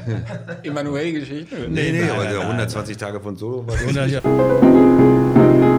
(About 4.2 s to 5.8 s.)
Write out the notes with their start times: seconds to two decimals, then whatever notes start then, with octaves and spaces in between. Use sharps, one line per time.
4.24 C2 G#4
4.39 C5
4.49 B4
4.62 C3 F3 C4 D#4
4.74 G#4
4.98 C2 G#4
5.36 C3 F3 C4 D#4
5.62 G#4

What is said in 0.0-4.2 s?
Emanuel-Geschichte. Nee, nee, aber nein, der nein, 120 Tage von Solo war das Oder nicht, ja,